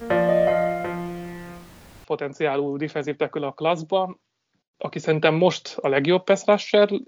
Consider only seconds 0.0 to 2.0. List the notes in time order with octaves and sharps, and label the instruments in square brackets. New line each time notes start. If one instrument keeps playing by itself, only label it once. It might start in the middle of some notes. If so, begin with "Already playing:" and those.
Already playing: [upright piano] A#3
[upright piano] F3 [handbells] D5
[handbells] D#5
[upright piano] F3 [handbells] F5
[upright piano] F3